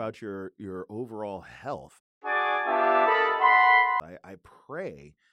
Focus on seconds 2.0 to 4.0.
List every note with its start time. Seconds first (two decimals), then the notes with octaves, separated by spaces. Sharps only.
2.24 D4 F#4 G#4 D5 G#5 D6
2.66 B3 D4 F4 G4 E5 A5
3.07 A4 A#4 D#5 A5 B5
3.40 F#5 B5 C6